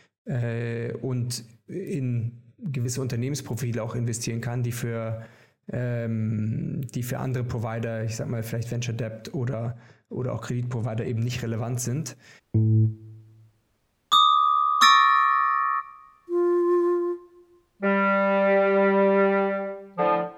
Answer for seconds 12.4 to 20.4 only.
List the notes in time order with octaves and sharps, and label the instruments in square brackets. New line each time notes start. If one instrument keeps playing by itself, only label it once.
[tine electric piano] A2
[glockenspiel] D6 D#6
C#6 D#6 E6 A6 A#6 D7
[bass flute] F4
[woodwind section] G3
A2 D3 F3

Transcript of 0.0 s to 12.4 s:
äh, und in gewisse Unternehmensprofile auch investieren kann, die für, ähm, die für andere Provider, ich sag mal vielleicht Venture Debt oder, oder auch Kreditprovider eben nicht relevant sind,